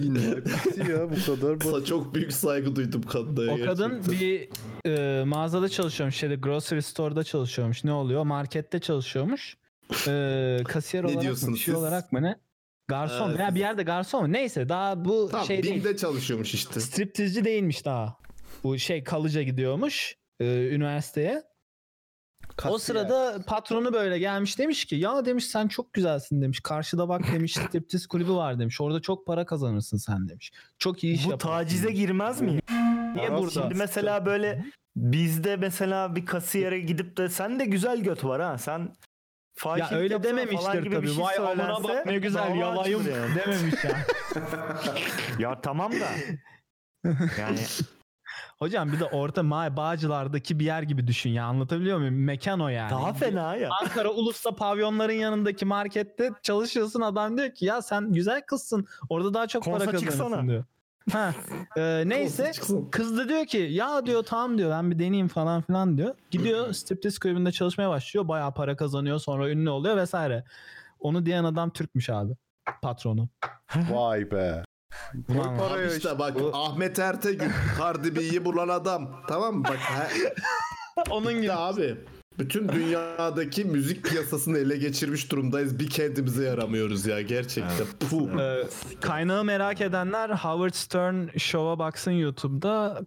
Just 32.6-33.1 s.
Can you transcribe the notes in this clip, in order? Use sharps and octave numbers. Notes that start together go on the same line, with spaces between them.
A#3